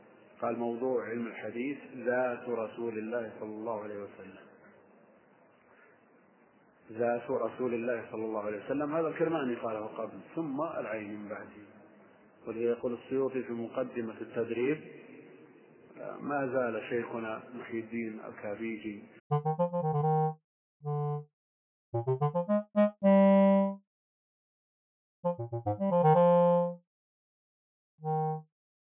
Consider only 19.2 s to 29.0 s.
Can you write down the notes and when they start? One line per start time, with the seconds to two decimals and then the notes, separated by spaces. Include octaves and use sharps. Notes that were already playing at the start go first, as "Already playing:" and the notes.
19.31 D3
19.45 D#3
19.59 F3
19.73 F3
19.82 D#3
19.93 D3
20.03 D#3
20.83 D3
21.94 A#2
22.07 C3
22.21 D3
22.35 F3
22.49 G#3
22.76 G#3
23.04 G3
25.25 F3
25.39 A#2
25.52 A#2
25.66 G#2
25.80 G3
25.91 F3
26.03 D#3
26.15 F3
28.01 D#3